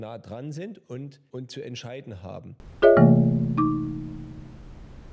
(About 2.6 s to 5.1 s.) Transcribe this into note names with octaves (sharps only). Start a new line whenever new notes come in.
F4 G#4 C#5 D#5 E5
C3 E3 A3 A#3
D#4 D6